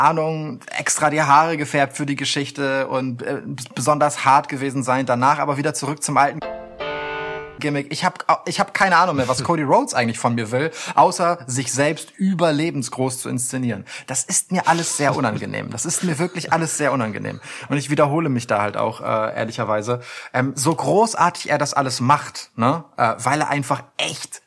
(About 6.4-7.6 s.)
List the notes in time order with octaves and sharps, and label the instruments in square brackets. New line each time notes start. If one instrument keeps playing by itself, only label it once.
[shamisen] F3 A3 C5
[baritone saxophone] D3 [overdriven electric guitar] G4 D#5 [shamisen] D5